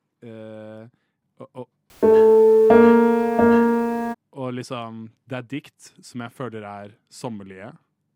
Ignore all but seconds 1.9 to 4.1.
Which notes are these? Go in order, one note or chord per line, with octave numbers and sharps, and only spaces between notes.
A3
A#3
A#3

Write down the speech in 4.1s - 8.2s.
og liksom Det er dikt som jeg føler er sommerlige.